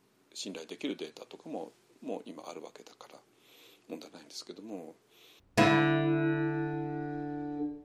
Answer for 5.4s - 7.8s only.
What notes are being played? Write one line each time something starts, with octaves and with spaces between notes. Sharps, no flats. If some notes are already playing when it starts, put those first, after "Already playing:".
D3 E4